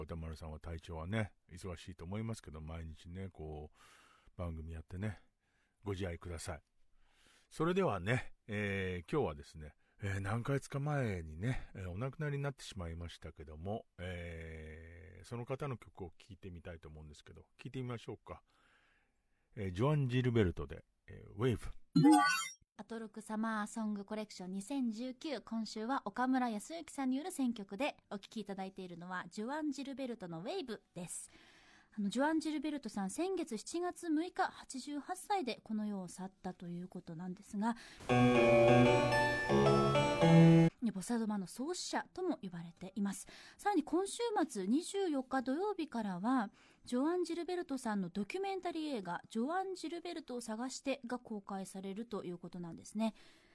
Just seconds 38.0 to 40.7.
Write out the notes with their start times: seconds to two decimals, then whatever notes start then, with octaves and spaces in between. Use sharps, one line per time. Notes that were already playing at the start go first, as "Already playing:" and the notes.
38.10 B2
38.35 A#2
38.68 B2
38.85 D4
39.12 A5
39.50 C#2
39.66 E5
39.95 D4
40.22 E3